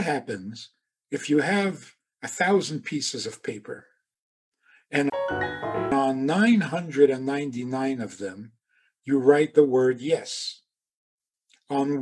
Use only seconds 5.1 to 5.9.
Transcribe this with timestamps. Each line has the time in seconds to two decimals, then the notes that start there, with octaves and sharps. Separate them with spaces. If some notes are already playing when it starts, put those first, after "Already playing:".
5.12 C#5 A#5
5.28 G1 F#4 F#6
5.41 G#5 A#6
5.62 A2 D#4 F4 C6
5.74 A2 F#3 E4